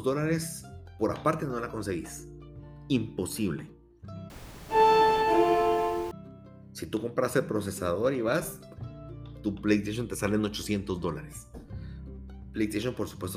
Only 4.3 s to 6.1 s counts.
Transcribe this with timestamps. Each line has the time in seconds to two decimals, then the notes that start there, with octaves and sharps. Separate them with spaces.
4.72 A4 A5
5.29 F4 A4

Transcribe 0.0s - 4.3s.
dólares por aparte no la conseguís. Imposible.